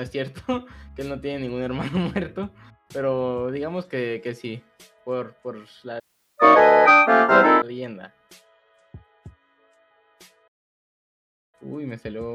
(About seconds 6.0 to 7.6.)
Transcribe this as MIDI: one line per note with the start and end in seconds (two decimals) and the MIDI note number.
6.41 6.54 42
6.41 6.54 58
6.41 6.54 63
6.41 6.54 74
6.41 6.54 85
6.41 6.54 87
6.55 6.86 38
6.55 6.86 69
6.55 6.86 71
6.55 6.86 75
6.55 6.86 80
6.86 6.99 62
6.86 6.99 79
6.86 6.99 87
7.07 7.22 53
7.07 7.22 57
7.07 7.22 58
7.07 7.22 61
7.07 7.22 65
7.07 7.22 67
7.28 7.40 40
7.28 7.40 48
7.28 7.40 55
7.28 7.40 72
7.28 7.40 76
7.28 7.40 89
7.44 7.58 46
7.44 7.58 56
7.44 7.58 60
7.44 7.58 63
7.44 7.58 64
7.44 7.58 69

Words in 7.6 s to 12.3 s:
leyenda. Uy, me salió